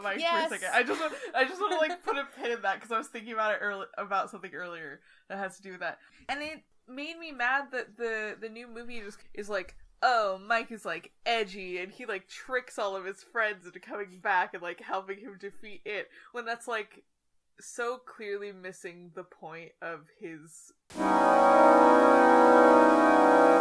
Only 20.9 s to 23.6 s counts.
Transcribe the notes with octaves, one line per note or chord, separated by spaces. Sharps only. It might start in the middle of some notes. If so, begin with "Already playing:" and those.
G3 B3 C#4 D#4 E4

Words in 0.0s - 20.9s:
Mike Yes. for a second. I just want, I just want to like put a pin in that because I was thinking about it early about something earlier that has to do with that, and it made me mad that the the new movie just is like. Oh, Mike is like edgy and he like tricks all of his friends into coming back and like helping him defeat it when that's like so clearly missing the point of his